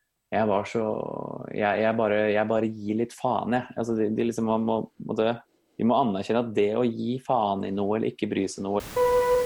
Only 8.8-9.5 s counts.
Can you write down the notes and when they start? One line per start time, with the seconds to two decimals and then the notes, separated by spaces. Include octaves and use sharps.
8.96 B4